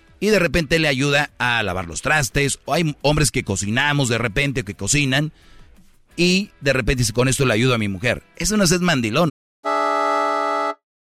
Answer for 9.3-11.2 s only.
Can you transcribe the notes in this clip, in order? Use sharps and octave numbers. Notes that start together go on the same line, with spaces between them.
D4 G#4 E5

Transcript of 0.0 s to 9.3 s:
y de repente le ayuda a lavar los trastes. O hay hombres que cocinamos de repente, que cocinan y de repente dice, con esto le ayudo a mi mujer. Eso no es mandilón.